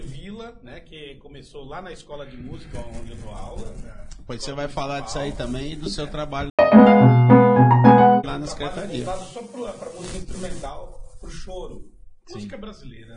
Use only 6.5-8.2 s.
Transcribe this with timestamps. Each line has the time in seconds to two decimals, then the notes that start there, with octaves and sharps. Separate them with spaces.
6.59 D#5
6.72 G#3 B3 D#5
6.86 F5
7.00 B2
7.29 G#3 B3
7.56 B2 G#5
7.71 A#5
7.84 G#3 B3 G#5
7.98 F#5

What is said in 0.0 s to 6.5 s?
Vila, né? Que começou lá na escola de música onde eu dou aula. Depois você vai falar disso aí também e do seu trabalho